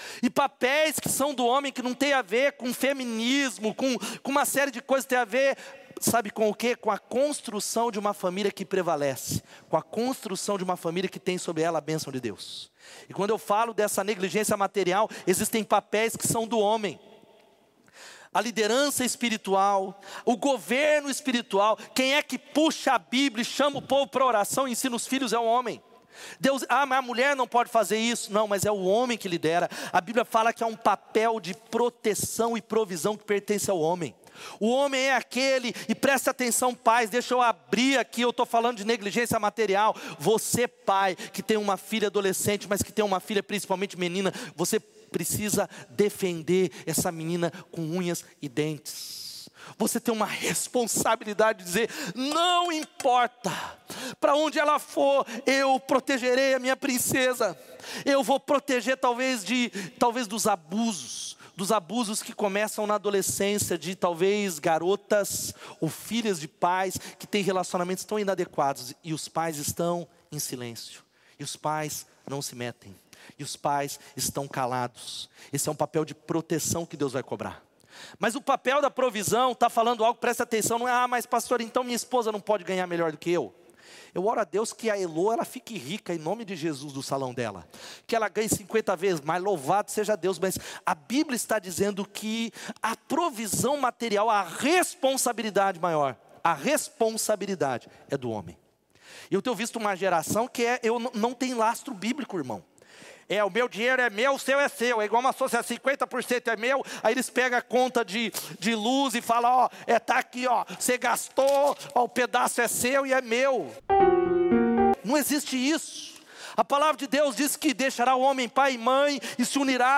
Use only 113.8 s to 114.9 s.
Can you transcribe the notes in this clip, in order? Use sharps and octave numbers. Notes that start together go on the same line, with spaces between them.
G4
F3 F#4
F3
A#3
G4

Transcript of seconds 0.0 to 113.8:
E papéis que são do homem, que não tem a ver com feminismo, com, com uma série de coisas, tem a ver, sabe com o quê? Com a construção de uma família que prevalece, com a construção de uma família que tem sobre ela a bênção de Deus. E quando eu falo dessa negligência material, existem papéis que são do homem a liderança espiritual, o governo espiritual, quem é que puxa a Bíblia e chama o povo para oração e ensina os filhos é o homem. Deus, ah, mas a mulher não pode fazer isso. Não, mas é o homem que lidera. A Bíblia fala que é um papel de proteção e provisão que pertence ao homem. O homem é aquele, e preste atenção, pais, deixa eu abrir aqui, eu estou falando de negligência material. Você, pai, que tem uma filha adolescente, mas que tem uma filha principalmente menina, você precisa defender essa menina com unhas e dentes. Você tem uma responsabilidade de dizer: não importa, para onde ela for, eu protegerei a minha princesa. Eu vou proteger talvez de talvez dos abusos, dos abusos que começam na adolescência de talvez garotas ou filhas de pais que têm relacionamentos tão inadequados e os pais estão em silêncio. E os pais não se metem e os pais estão calados. Esse é um papel de proteção que Deus vai cobrar. Mas o papel da provisão está falando algo, presta atenção, não é, ah, mas pastor, então minha esposa não pode ganhar melhor do que eu. Eu oro a Deus que a Elo ela fique rica em nome de Jesus do salão dela. Que ela ganhe 50 vezes mais, louvado seja Deus. Mas a Bíblia está dizendo que a provisão material, a responsabilidade maior, a responsabilidade é do homem. Eu tenho visto uma geração que é, eu não tem lastro bíblico, irmão. É, o meu dinheiro é meu, o seu é seu. É igual uma sociedade, 50% é meu. Aí eles pegam a conta de, de luz e falam: Ó, é, tá aqui, ó, você gastou, ó, o pedaço é seu e é meu.